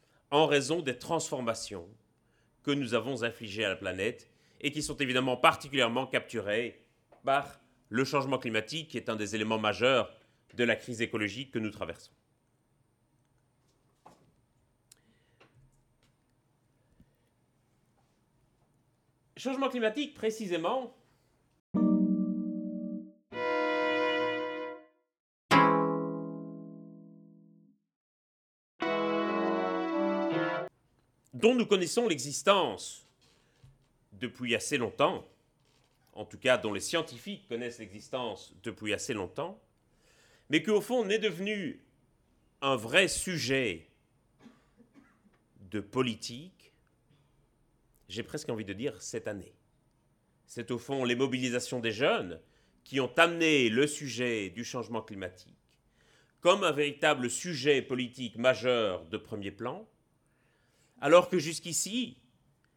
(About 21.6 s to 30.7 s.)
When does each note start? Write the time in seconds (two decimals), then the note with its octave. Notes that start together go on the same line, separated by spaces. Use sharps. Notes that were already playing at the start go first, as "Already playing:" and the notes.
21.74 F#3 G3 A#3 D#4 D5
23.34 D#4 F4 B4
25.51 E3 G#3 C4 C#4 E4
28.82 E3 G#3 E4 F#4
29.27 F#2
29.93 G3 D4
30.32 D#3 F3 F#4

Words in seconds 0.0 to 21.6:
en raison des transformations que nous avons infligées à la planète et qui sont évidemment particulièrement capturées par le changement climatique qui est un des éléments majeurs de la crise écologique que nous traversons. Changement climatique précisément